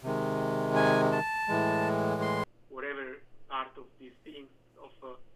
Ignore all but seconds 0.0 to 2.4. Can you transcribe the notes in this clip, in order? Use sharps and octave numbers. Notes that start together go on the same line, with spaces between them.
C3 D#3 G#3
G#5
A5
A2 E3 G#3
C6